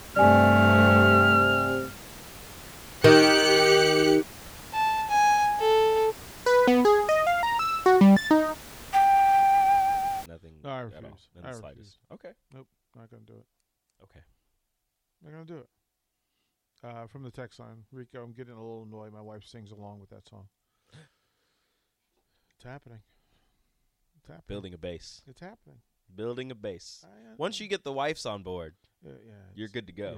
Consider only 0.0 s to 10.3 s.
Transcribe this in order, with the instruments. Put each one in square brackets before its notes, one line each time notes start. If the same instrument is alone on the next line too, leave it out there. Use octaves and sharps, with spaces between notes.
[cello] G2 A3 [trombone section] C3 [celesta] D5 G#5 [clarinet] F6
[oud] D#3 [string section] G4 F#6 C#7
[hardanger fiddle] A5
G#5
A4
[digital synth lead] B4
B3
G#4
D#5
F5
A#5
E6
F#4
G3
A6
D#4
[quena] G5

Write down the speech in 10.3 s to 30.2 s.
Nothing. No, I refuse. I the refuse. slightest. Okay. Nope. Not gonna do it. Okay. Not gonna do it. Uh, from the text line, Rico, I'm getting a little annoyed. My wife sings along with that song. It's happening. It's happening. Building a base. It's happening. Building a base. I, uh, Once you get the wives on board, yeah, yeah, you're good to go.